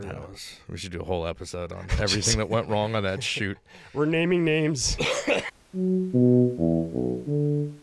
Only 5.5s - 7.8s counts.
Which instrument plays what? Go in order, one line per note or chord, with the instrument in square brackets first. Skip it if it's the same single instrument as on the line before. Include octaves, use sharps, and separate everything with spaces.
[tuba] F#3
B2
E2
B1
D3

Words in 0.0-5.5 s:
That yeah. was. We should do a whole episode on everything that went wrong on that shoot. We're naming names.